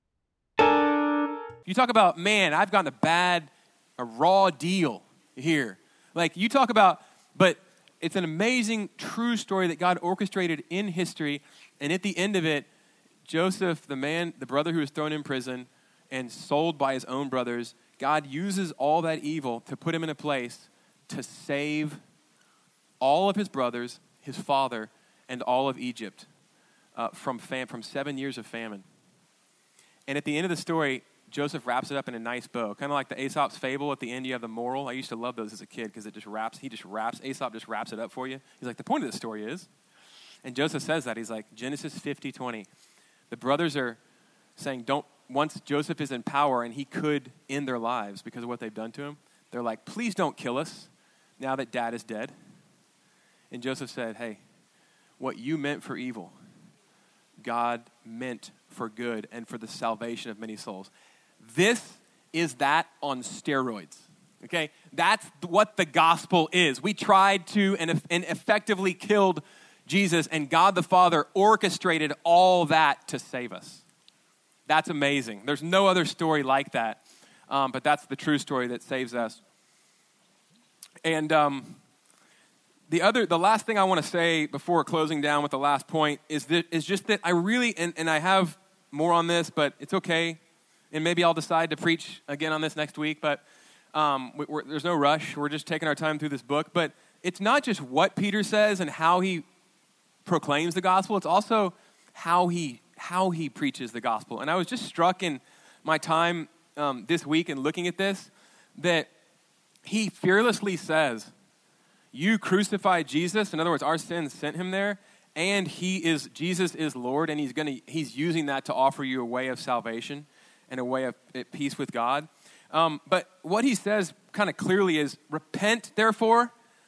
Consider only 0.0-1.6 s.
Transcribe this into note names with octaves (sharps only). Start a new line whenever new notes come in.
D4 A4 A#4 G#5 A5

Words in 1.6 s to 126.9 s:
You talk about, man, I've gotten a bad, a raw deal here. Like, you talk about, but it's an amazing, true story that God orchestrated in history. And at the end of it, Joseph, the man, the brother who was thrown in prison and sold by his own brothers, God uses all that evil to put him in a place to save all of his brothers, his father, and all of Egypt uh, from, fam- from seven years of famine. And at the end of the story, Joseph wraps it up in a nice bow, kind of like the Aesop's fable. At the end, you have the moral. I used to love those as a kid because it just wraps. He just wraps. Aesop just wraps it up for you. He's like, the point of the story is, and Joseph says that he's like Genesis 50, 20. The brothers are saying, don't. Once Joseph is in power and he could end their lives because of what they've done to him, they're like, please don't kill us now that dad is dead. And Joseph said, hey, what you meant for evil, God meant for good and for the salvation of many souls. This is that on steroids. Okay? That's what the gospel is. We tried to and, and effectively killed Jesus, and God the Father orchestrated all that to save us. That's amazing. There's no other story like that, um, but that's the true story that saves us. And um, the other the last thing i want to say before closing down with the last point is that is just that i really and, and i have more on this but it's okay and maybe i'll decide to preach again on this next week but um, there's no rush we're just taking our time through this book but it's not just what peter says and how he proclaims the gospel it's also how he how he preaches the gospel and i was just struck in my time um, this week and looking at this that he fearlessly says you crucified Jesus. In other words, our sins sent him there. And he is, Jesus is Lord, and he's, gonna, he's using that to offer you a way of salvation and a way of peace with God. Um, but what he says kind of clearly is repent, therefore,